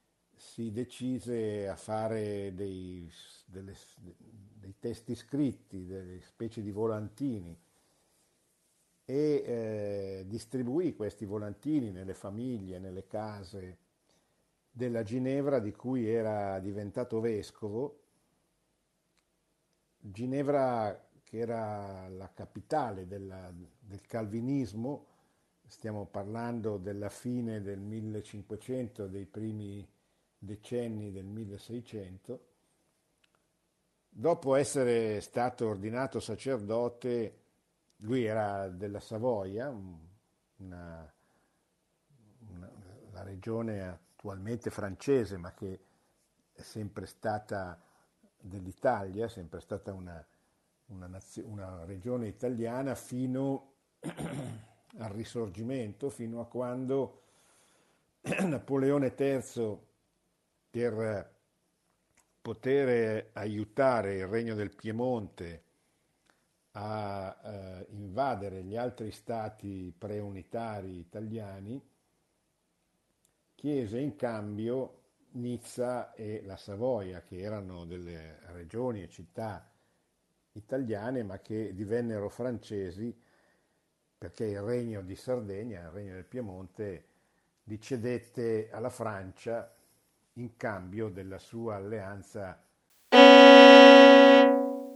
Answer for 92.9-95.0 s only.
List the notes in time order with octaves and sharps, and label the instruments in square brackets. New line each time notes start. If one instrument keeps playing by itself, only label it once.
[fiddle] B3 C#4